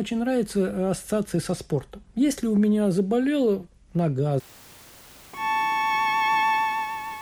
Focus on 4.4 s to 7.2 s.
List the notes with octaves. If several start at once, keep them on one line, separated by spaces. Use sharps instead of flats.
A5 C#6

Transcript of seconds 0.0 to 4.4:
очень нравятся ассоциации со спортом. Если у меня заболела нога,